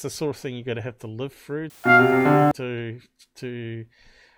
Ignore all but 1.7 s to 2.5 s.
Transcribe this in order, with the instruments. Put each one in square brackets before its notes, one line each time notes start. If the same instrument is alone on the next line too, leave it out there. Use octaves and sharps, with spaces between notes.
[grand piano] B2 [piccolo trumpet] F5
[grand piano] C3
C3
D3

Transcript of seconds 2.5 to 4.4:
to to